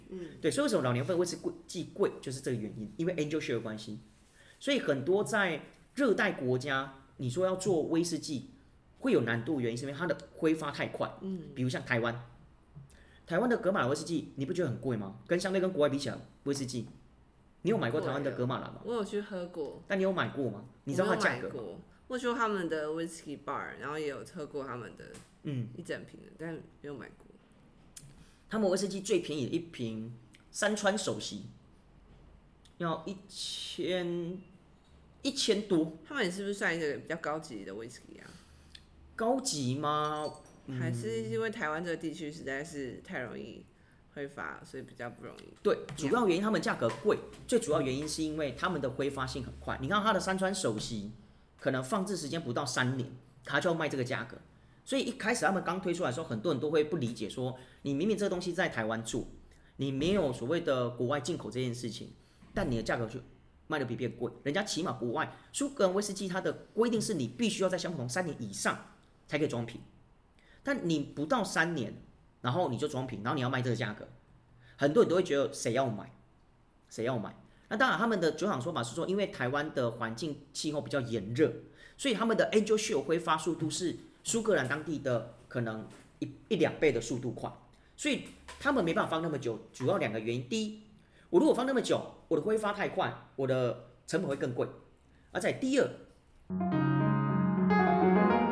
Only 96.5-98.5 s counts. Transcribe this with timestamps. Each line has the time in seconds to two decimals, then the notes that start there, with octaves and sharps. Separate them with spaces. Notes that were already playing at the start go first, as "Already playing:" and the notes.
Already playing: F#2
96.60 F4
96.72 C#3 D#4
97.00 G#3
97.30 F#2
97.58 F#2
97.70 G#4
97.79 F#4
97.86 F3 F4
98.01 F#3 F#4
98.15 G#3 B3 G#4
98.30 A#3 A#4